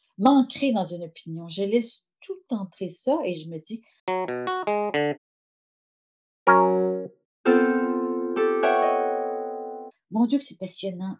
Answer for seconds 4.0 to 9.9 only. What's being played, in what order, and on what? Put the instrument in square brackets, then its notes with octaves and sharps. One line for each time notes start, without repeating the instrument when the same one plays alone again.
[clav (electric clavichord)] F#3
B2
F#4
G#3
D3
[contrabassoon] F#3 [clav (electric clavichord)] C#4 A#4
[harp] B3 C4 F4 A4 A#4 C5
G4 A4
B4 C#5 E5 F#5 G5
D#5